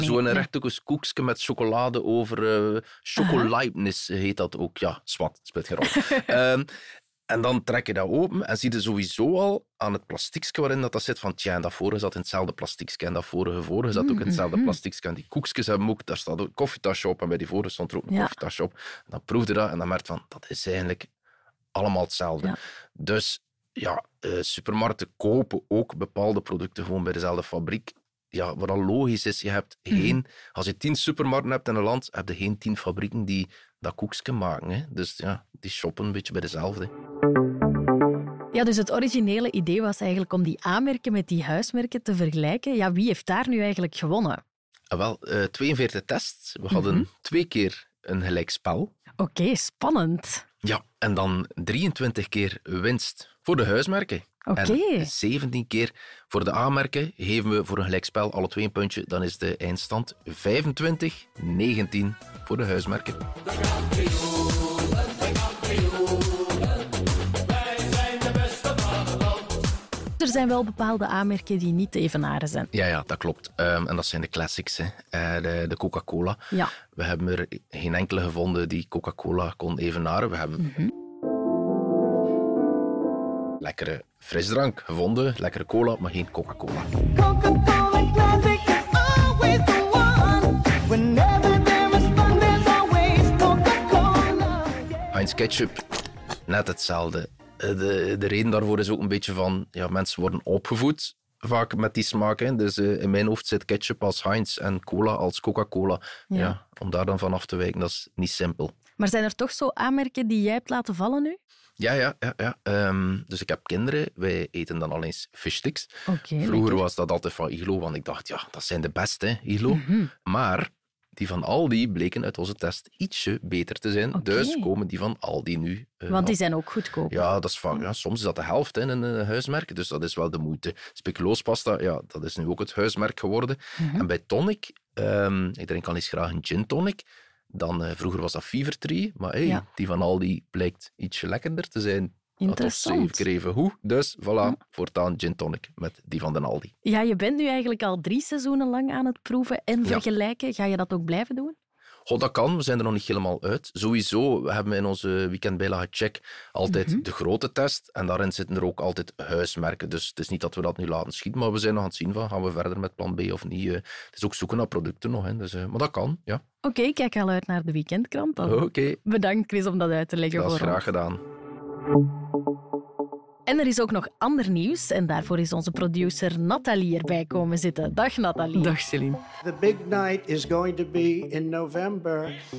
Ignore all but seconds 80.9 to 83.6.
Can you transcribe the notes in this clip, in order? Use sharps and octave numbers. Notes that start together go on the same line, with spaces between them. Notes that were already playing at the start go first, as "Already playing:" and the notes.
Already playing: D4 F4
A3 C4
F3 A3
G3 B3
F3 A3
B3
A3 C4
F4
E4
B3 D4
C4 E4